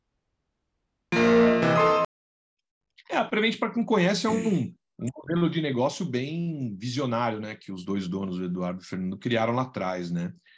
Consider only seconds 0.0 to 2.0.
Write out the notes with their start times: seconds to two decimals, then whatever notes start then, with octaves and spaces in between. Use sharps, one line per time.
1.12 A#1 F3 A#3 A#4
1.43 D#5
1.62 C3 E3
1.75 A4 C6 D#6